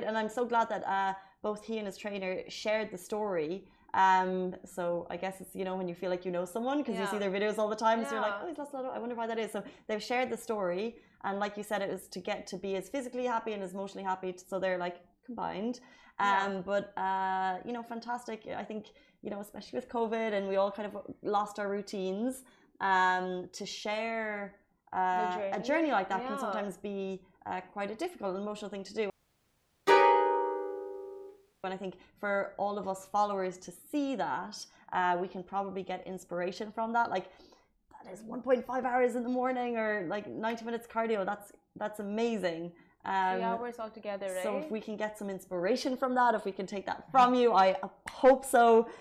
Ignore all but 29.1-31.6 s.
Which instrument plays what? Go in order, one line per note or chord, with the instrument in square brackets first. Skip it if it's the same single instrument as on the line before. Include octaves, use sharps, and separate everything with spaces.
[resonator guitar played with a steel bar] D#4 G4 G#4 A#4 B4 C#5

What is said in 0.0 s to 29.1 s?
And I'm so glad that uh, both he and his trainer shared the story. Um, so I guess it's you know when you feel like you know someone because yeah. you see their videos all the time, yeah. so you're like, oh, he's lost a lot. Of, I wonder why that is. So they've shared the story, and like you said, it was to get to be as physically happy and as emotionally happy. So they're like combined. Um, yeah. But uh, you know, fantastic. I think you know, especially with COVID, and we all kind of lost our routines. Um, to share uh, journey. a journey like that yeah. can sometimes be uh, quite a difficult and emotional thing to do.